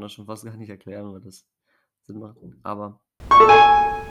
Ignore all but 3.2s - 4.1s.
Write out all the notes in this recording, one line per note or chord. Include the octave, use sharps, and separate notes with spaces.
C#6
A4
G#5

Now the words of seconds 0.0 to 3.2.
das schon fast gar nicht erklären, weil das Sinn macht, aber